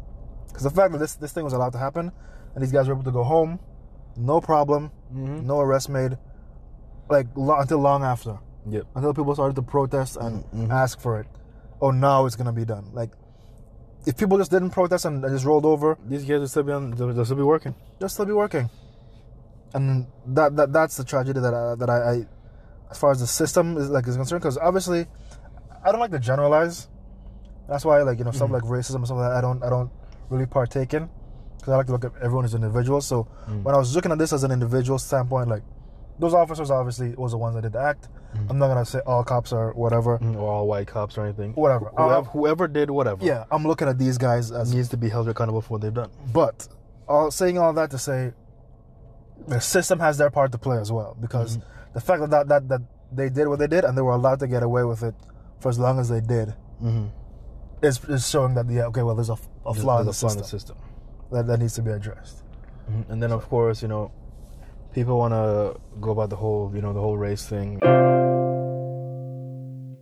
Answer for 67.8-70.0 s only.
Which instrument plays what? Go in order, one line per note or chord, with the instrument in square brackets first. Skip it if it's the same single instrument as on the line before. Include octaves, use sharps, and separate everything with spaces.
[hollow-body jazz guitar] C3 F4 C5 D5